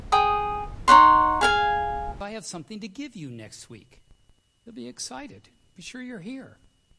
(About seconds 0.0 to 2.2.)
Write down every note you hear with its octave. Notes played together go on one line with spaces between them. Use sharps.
G#4 G5 D#6
D#4 C#5 F#5 C6
G#4 F5 G#5